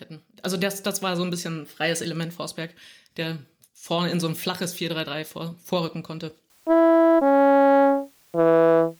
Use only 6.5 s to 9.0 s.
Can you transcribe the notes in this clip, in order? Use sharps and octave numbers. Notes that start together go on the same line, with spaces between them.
E4
C#4
E3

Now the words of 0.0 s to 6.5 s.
hätten. Also das, das war so ein bisschen freies Element Forsberg, der vorne in so ein flaches 4-3-3 vor, vorrücken konnte.